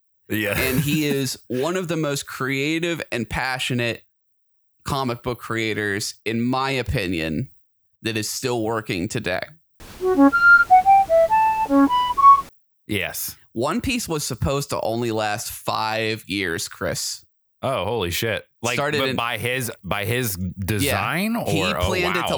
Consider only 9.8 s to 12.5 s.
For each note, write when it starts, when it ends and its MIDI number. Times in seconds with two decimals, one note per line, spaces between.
10.01 10.16 66
10.16 10.27 61
10.33 10.60 89
10.69 10.79 78
10.85 11.01 79
11.08 11.24 76
11.29 11.67 81
11.68 11.86 61
11.88 12.08 83
12.17 12.36 85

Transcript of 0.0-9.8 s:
Yeah, And he is one of the most creative and passionate comic book creators, in my opinion, that is still working today.